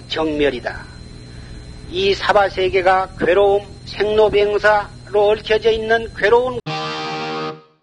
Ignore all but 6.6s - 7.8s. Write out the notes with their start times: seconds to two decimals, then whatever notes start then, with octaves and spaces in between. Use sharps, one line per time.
6.67 D#3 G4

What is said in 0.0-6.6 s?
정멸이다. 이 사바세계가 괴로움, 생로병사로 얽혀져 있는 괴로운